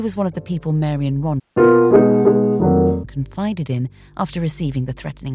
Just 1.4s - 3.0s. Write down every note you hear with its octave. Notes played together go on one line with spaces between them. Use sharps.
B2 A#3 F4
B2 G#3 D#4 G#4
B2 G#3 D#4 G#4
F1 F2 D#3 F#3 A#3